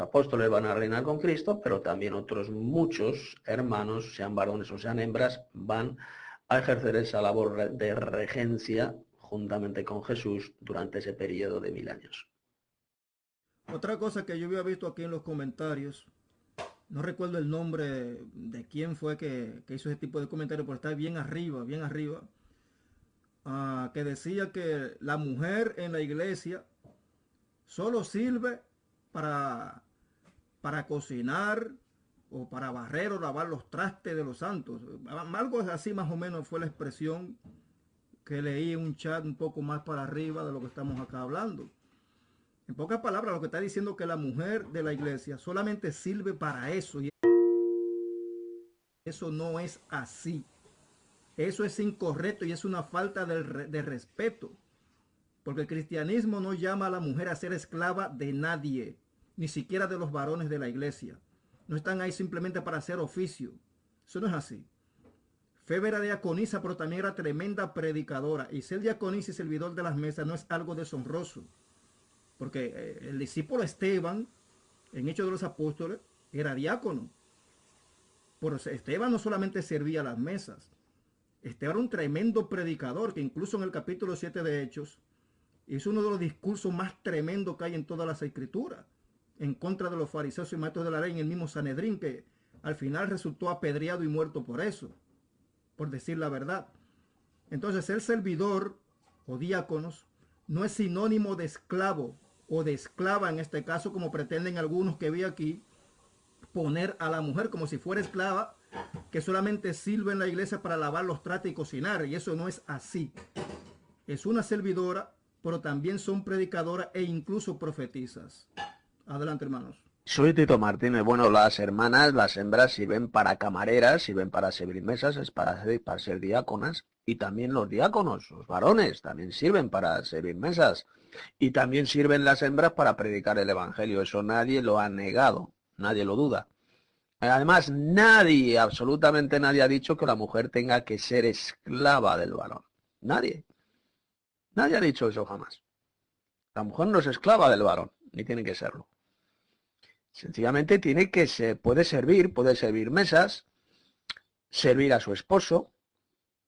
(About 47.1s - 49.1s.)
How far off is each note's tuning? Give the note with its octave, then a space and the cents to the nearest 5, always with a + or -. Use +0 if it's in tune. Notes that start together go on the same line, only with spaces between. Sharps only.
F4 -5 A#4 -20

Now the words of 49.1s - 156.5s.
eso no es así. Eso es incorrecto y es una falta de, respeto. Porque el cristianismo no llama a la mujer a ser esclava de nadie, ni siquiera de los varones de la iglesia. No están ahí simplemente para hacer oficio. Eso no es así. Febe era diaconisa, pero también era tremenda predicadora. Y ser diaconisa y servidor de las mesas no es algo deshonroso. Porque eh, el discípulo Esteban, en Hechos de los Apóstoles, era diácono. Pero Esteban no solamente servía las mesas. Esteban era un tremendo predicador que incluso en el capítulo 7 de Hechos hizo uno de los discursos más tremendos que hay en todas las escrituras. En contra de los fariseos y maestros de la ley en el mismo Sanedrín que al final resultó apedreado y muerto por eso por decir la verdad. Entonces el servidor o diáconos no es sinónimo de esclavo o de esclava en este caso como pretenden algunos que vi aquí poner a la mujer como si fuera esclava que solamente sirve en la iglesia para lavar los tratos y cocinar y eso no es así. Es una servidora, pero también son predicadoras e incluso profetizas. Adelante hermanos. Soy Tito Martínez. Bueno, las hermanas, las hembras sirven para camareras, sirven para servir mesas, es para, para ser diáconas. Y también los diáconos, los varones, también sirven para servir mesas. Y también sirven las hembras para predicar el Evangelio. Eso nadie lo ha negado, nadie lo duda. Además, nadie, absolutamente nadie ha dicho que la mujer tenga que ser esclava del varón. Nadie. Nadie ha dicho eso jamás. La mujer no es esclava del varón, ni tiene que serlo. Sencillamente tiene que se puede servir, puede servir mesas, servir a su esposo,